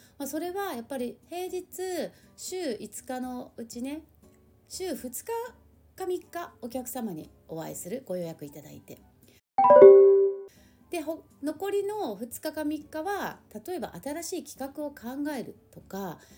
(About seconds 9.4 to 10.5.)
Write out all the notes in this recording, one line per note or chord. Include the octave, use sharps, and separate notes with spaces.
G5
B5
D5
C5
G4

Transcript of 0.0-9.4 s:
まあ、それはやっぱり平日 週5日のうちね 週2日 か3日お客様にお会いするご予約いただいて。